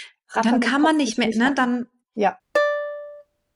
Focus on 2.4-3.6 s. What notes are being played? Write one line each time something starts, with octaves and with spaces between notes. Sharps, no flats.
D5